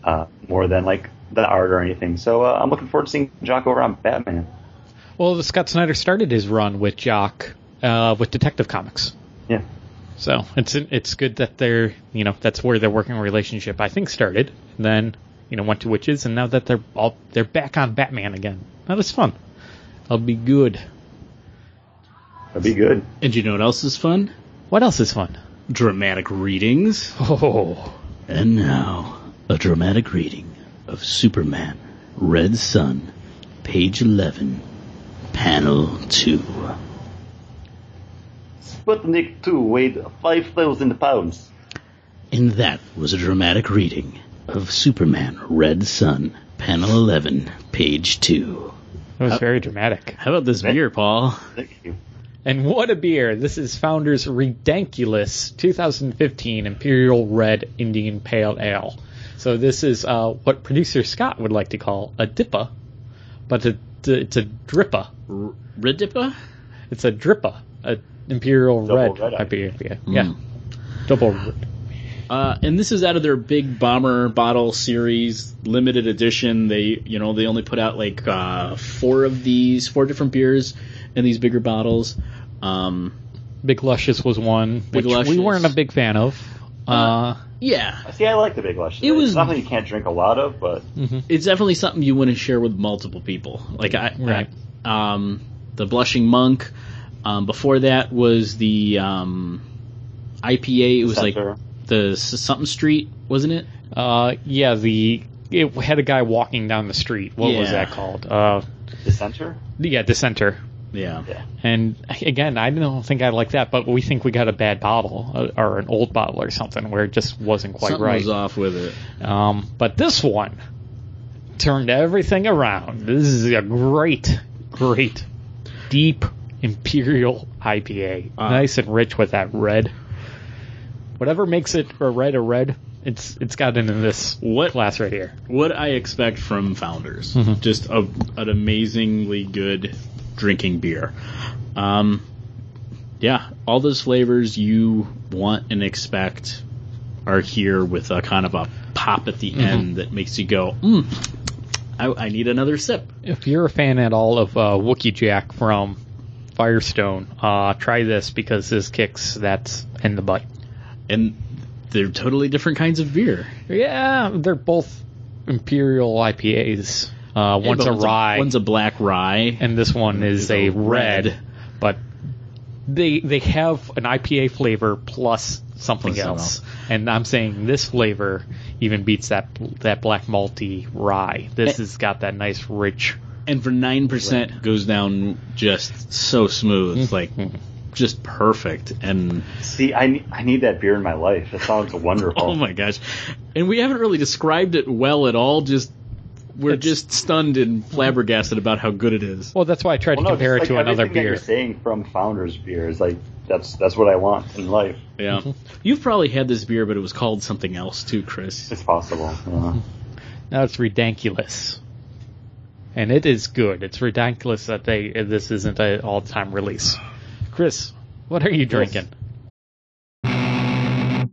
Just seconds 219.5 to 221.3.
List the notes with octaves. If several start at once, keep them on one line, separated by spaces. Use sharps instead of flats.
C2 B2